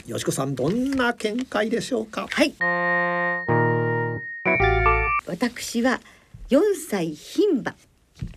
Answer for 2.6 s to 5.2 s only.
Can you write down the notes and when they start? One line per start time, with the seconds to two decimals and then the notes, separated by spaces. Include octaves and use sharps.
2.61 F3 A#6
3.49 A#2 D#3 A#4
4.46 F#3 B3 E4 C#7 D7
4.60 A1 F#4 G4 F5 A6
4.86 A4 D6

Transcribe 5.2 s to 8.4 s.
私は 4歳牝馬。